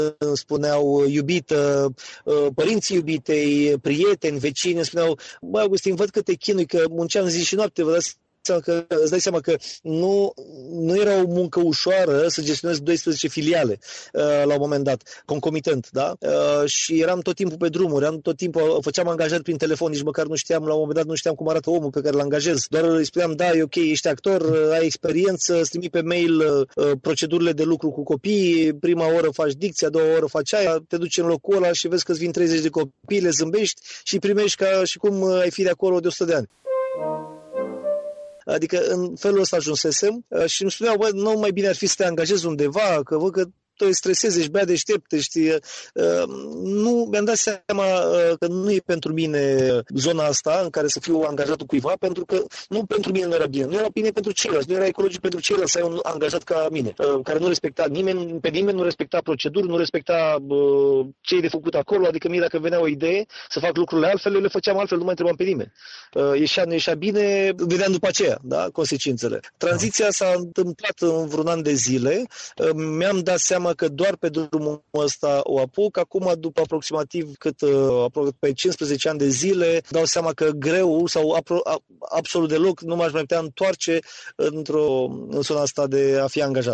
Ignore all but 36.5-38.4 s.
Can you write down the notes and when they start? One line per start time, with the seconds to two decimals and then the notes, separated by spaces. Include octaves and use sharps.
36.66 C5
36.95 D#2 D#3 A#3 D#4
37.53 A2 G3 C4 C5
37.83 D5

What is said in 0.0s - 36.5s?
îmi spuneau iubită, uh, părinții iubitei, prieteni, vecini îmi spuneau, băi Augustin, văd că te chinui, că munceam zi și noapte, vă dați că, îți dai seama că nu, nu era o muncă ușoară să gestionezi 12 filiale uh, la un moment dat, concomitent, da? Uh, și eram tot timpul pe drumuri, eram tot timpul, făceam angajări prin telefon, nici măcar nu știam, la un moment dat nu știam cum arată omul pe care îl angajez. Doar îi spuneam, da, e ok, ești actor, uh, ai experiență, îți trimit pe mail procedurile de lucru cu copii, prima oră faci dicția, a doua oră faci aia, te duci în locul ăla și vezi că îți vin 30 de copii, le zâmbești și primești ca și cum ai fi de acolo de 100 de ani.